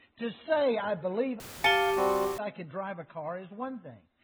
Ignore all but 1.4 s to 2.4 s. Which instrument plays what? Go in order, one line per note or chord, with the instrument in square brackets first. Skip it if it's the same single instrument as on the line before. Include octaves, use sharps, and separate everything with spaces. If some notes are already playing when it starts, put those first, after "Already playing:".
[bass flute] G4 [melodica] F5 [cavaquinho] A5 [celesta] C#7 D#7 G7
[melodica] G3 C4 F#4